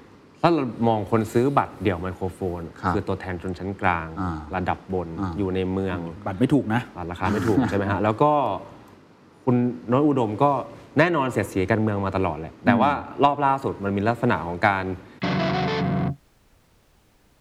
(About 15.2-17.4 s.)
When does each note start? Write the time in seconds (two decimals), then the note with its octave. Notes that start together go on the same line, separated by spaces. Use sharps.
15.23 E2 C#3 F#3 D4
15.39 E4
15.53 F#4
15.68 A4